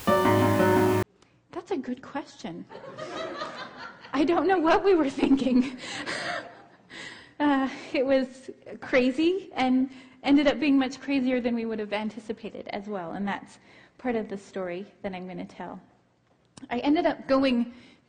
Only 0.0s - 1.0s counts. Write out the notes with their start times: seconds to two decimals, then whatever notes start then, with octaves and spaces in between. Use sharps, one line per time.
0.07 F#3 D5
0.25 G#2
0.42 G#2
0.59 F#3
0.76 G#2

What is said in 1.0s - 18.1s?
That's a good question. I don't know what we were thinking. Uh, it was crazy and ended up being much crazier than we would have anticipated as well, and that's part of the story that I'm going to tell. I ended up going